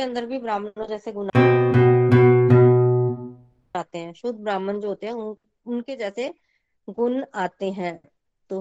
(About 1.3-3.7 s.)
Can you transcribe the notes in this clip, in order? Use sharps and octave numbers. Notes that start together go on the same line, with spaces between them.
B2 C4
B2
B2
B2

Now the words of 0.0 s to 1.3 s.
अंदर भी ब्राह्मणों जैसे गुण